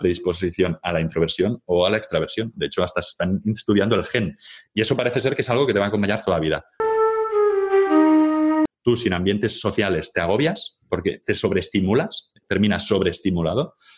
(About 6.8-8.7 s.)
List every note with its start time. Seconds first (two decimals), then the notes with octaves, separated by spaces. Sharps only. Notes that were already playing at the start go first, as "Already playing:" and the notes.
Already playing: A4
7.30 G#4
7.50 G4
7.70 G4
7.89 D#4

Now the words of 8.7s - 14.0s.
Tú, sin ambientes sociales, te agobias porque te sobreestimulas, terminas sobreestimulado.